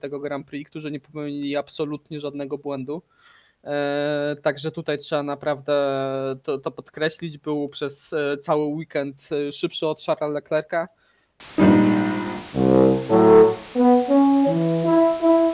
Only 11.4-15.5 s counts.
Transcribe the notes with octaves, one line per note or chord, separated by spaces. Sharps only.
A#1 G#2 G3 D#4
C2
A2 F#3 A4
B3
C#4
E3
E4
E4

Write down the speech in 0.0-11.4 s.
tego Grand Prix, którzy nie popełnili absolutnie żadnego błędu. E, Także tutaj trzeba naprawdę to, to podkreślić. Był przez e, cały weekend e, szybszy od Charlesa Leclerca e,